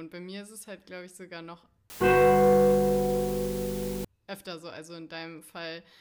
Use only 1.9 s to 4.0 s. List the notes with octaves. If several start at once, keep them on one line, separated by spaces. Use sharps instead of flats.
G1 F#4 B4 C5 E7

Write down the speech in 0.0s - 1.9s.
Und bei mir ist es halt, glaube ich, sogar noch